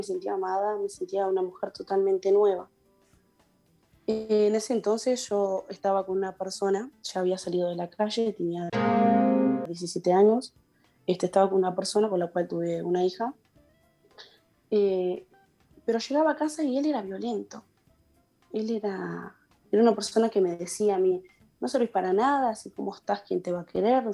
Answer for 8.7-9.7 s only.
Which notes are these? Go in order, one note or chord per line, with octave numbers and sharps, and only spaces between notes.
C3 G#3 A#3